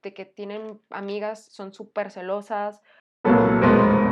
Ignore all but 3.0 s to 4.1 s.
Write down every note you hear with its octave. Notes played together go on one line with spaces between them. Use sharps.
C2 A#2 F#3 B3 A4 B4
F1 E2 B2 G#3 B3 A#4 C5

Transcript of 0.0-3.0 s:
de que tienen amigas, son súper celosas